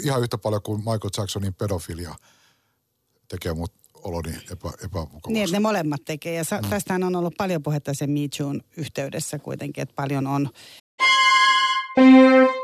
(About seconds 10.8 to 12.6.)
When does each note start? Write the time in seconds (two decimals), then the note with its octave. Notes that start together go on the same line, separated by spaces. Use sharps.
11.01 C6 F#6 G#6
11.97 C4 C5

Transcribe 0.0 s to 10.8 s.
Ihan yhtä paljon kuin Michael Jacksonin pedofilia tekee mut oloni epä, epämukavaksi. Niin, että ne molemmat tekee. Ja sa- mm. tästähän on ollut paljon puhetta sen Me yhteydessä kuitenkin, että paljon on,